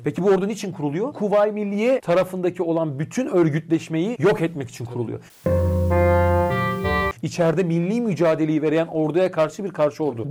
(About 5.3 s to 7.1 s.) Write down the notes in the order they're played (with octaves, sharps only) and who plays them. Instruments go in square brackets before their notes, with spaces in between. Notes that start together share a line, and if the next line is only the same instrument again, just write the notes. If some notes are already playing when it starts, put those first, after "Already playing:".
[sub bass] F2 [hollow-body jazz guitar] D#3 F#3 C5
[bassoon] F3 [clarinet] F4
[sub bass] A#2 [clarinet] G4
[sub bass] D2 [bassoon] D3 [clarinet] G4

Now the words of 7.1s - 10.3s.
İçeride milli mücadeleyi veren orduya karşı bir karşı ordu.